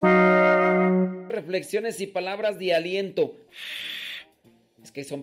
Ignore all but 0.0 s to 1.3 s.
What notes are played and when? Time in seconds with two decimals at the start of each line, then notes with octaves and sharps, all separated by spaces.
0.03 F#3 D#4 D#5 F5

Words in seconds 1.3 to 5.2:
reflexiones y palabras de aliento. Es que son